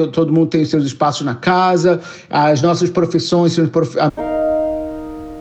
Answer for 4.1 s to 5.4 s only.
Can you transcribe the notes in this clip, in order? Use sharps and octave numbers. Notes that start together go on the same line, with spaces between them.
D#4 A#4 F5